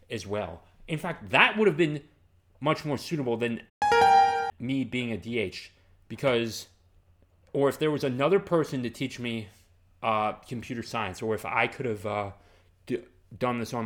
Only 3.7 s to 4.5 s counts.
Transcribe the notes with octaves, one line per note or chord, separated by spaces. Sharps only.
G#5
A#4
G5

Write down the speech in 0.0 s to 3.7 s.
as well. In fact, that would have been much more suitable than